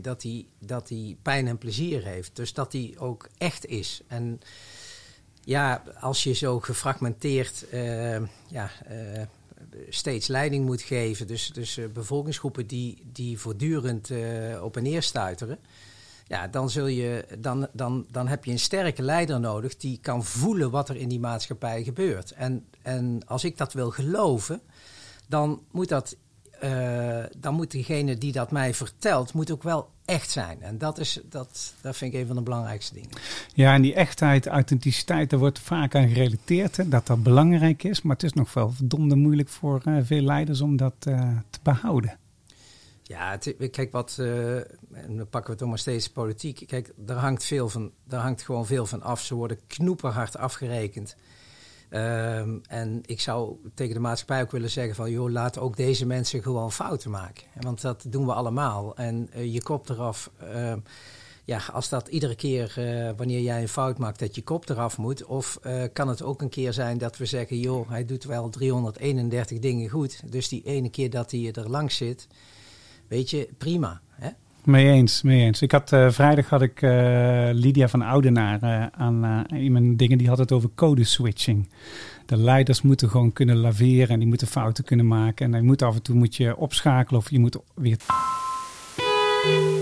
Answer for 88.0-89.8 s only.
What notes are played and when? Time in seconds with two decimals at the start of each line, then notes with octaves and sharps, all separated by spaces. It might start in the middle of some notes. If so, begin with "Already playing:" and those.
88.10 C6 E6
88.99 G#4 B4
89.44 D#3 G4 A4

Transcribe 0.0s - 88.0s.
Dat hij, dat hij pijn en plezier heeft. Dus dat hij ook echt is. En ja, als je zo gefragmenteerd eh, ja, eh, steeds leiding moet geven, dus, dus bevolkingsgroepen die, die voortdurend op en neer stuiteren, ja, dan, zul je, dan, dan, dan heb je een sterke leider nodig die kan voelen wat er in die maatschappij gebeurt. En, en als ik dat wil geloven, dan moet dat. eh, dan moet degene die dat mij vertelt, moet ook wel echt zijn. En dat, is, dat, dat vind ik een van de belangrijkste dingen. Ja, en die echtheid, authenticiteit, daar wordt vaak aan gerelateerd. Hè, dat dat belangrijk is. Maar het is nog wel verdomde moeilijk voor eh, veel leiders om dat eh, te behouden. Ja, kijk wat, eh, en dan pakken we toch maar steeds politiek. Kijk, daar hangt, veel van, daar hangt gewoon veel van af. Ze worden knoeperhard afgerekend. Ehm, en ik zou tegen de maatschappij ook willen zeggen van... joh, laat ook deze mensen gewoon fouten maken. Want dat doen we allemaal. En eh, je kop eraf... ehm, ja, als dat iedere keer eh, wanneer jij een fout maakt dat je kop eraf moet. Of kan het ook een keer zijn dat we zeggen, joh, hij doet wel 331 dingen goed. Dus die ene keer dat hij er langs zit, weet je, prima. Hè? Mee eens, mee eens. Ik had, eh, vrijdag had ik eh, Lydia van Oudenaar eh, aan in mijn dingen. Die had het over code switching. De leiders moeten gewoon kunnen laveren en die moeten fouten kunnen maken. En je moet af en toe moet je opschakelen of je moet weer